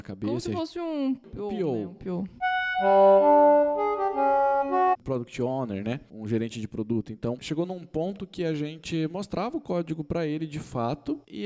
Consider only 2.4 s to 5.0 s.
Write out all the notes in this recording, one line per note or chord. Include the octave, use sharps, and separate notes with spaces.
F#5
G3
D4
G#4
G4
C#4
F#4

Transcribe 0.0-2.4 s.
cabeça, Como se fosse um PO, PO. né, um PO.